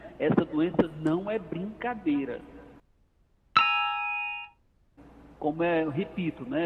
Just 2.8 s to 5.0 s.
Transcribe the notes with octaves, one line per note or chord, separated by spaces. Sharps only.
G#5 A#5 E6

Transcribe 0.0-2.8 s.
Essa doença não é brincadeira.